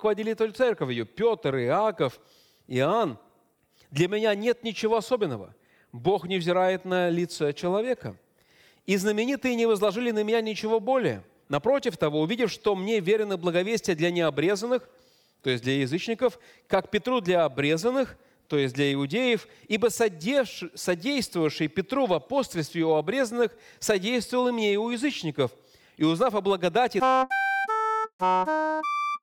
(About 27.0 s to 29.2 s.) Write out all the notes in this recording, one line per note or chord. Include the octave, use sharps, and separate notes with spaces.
C4
G5
A4
F#3
D#4
D6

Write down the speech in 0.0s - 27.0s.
руководили той церковью, Петр, Иаков, Иоанн. Для меня нет ничего особенного. Бог не взирает на лицо человека. И знаменитые не возложили на меня ничего более. Напротив того, увидев, что мне верено благовестие для необрезанных– то есть для язычников, как Петру для обрезанных, то есть для иудеев, ибо содействовавший Петру в апостольстве у обрезанных содействовал и мне, и у язычников. И узнав о благодати,